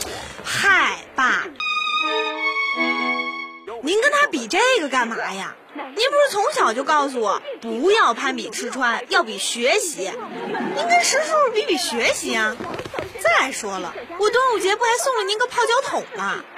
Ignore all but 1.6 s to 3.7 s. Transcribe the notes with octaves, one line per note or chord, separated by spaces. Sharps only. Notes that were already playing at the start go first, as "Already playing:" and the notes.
Already playing: D#6
D#4 A4
C#6
B3 E4 G#4